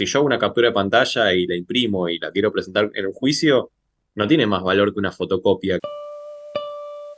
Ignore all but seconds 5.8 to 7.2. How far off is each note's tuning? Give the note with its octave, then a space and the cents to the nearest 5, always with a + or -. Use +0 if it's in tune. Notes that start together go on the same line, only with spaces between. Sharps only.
D5 +5
D5 -5